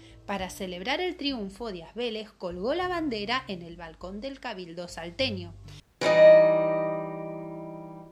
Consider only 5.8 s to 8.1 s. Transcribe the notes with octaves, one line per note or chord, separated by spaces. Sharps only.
E3 G3 D#4 D#5